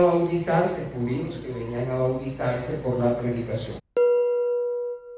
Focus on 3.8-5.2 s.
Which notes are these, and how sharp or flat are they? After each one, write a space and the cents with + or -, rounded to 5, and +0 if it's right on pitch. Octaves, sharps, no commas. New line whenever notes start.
B4 -30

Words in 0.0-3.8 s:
bautizarse, judíos que venían a bautizarse por la predicación